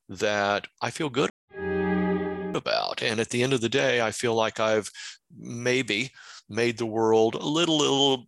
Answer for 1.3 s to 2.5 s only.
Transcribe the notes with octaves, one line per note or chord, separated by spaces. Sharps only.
F2 F#3 D#4 G4 G#4